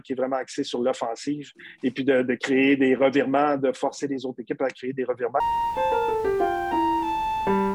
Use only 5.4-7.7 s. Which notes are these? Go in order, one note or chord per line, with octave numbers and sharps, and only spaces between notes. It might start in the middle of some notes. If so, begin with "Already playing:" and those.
Already playing: A#5
C5 A5
A#4
A4
G4
F4 G5
E4 A#5
A5
G3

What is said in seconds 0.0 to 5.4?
qui est vraiment axé sur l'offensive, et puis de, créer des revirements, de forcer les autres équipes à créer des revirements,